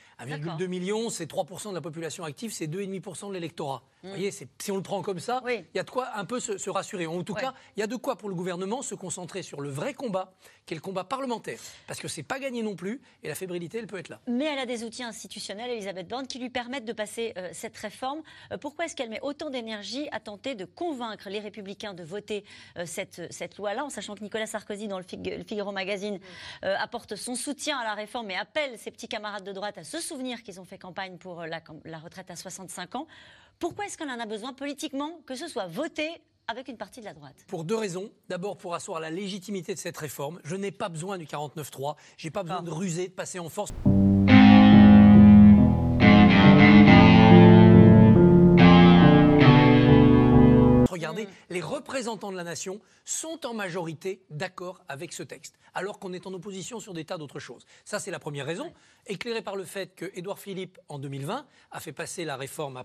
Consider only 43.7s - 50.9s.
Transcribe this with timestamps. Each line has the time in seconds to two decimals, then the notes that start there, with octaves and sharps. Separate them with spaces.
43.86 G2
44.29 G#2 C4
44.72 E2
45.15 E2
45.58 B2
46.01 F2 G#2
46.30 G2
46.44 D3
46.59 G#2
46.87 F2 A2
47.31 F3
47.73 F#1
48.16 F3
48.59 F2 A#2
49.02 D3
49.41 C3
49.45 B2 D3
49.88 D2
50.32 D2